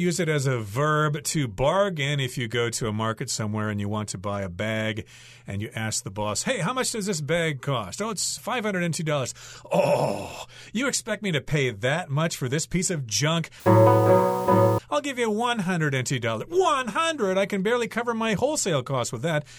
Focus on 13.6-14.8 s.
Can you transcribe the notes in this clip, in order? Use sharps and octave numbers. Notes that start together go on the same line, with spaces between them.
A2 F#3
B3
B2 F#3
A2 F#3 B3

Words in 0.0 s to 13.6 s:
use it as a verb to bargain if you go to a market somewhere and you want to buy a bag and you ask the boss, hey, how much does this bag cost? Oh, it's $502. Oh, you expect me to pay that much for this piece of junk?